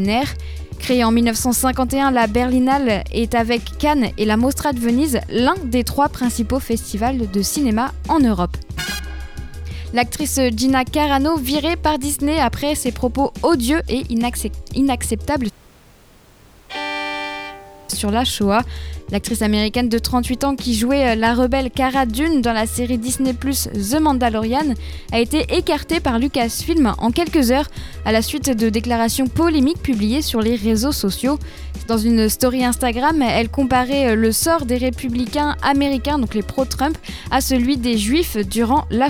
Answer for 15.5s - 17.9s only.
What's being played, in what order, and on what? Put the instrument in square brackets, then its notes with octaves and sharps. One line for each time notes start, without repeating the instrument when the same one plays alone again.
[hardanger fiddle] D4 G4